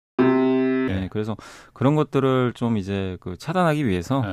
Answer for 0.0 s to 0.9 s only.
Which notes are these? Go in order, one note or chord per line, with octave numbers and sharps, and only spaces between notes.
C3